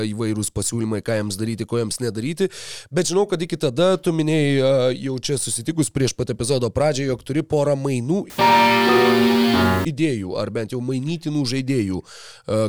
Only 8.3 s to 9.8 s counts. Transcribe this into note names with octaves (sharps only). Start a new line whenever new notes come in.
A#2 G3 D5 A#5
F#4 B4 D#6
F#2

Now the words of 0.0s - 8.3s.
įvairūs pasiūlymai, ką jiems daryti, ko jiems nedaryti. Bet žinau, kad iki tada tu minėjai e, jau čia susitikus prieš pat epizodo pradžią, jog turi porą mainų